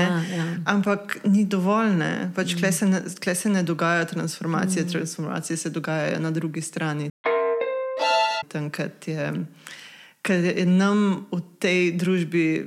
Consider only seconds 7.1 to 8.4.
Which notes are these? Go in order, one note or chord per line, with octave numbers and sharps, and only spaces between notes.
A#4 E5 C6
C5
E5 A5 F6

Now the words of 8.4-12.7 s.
Tam, ker je nam v tej družbi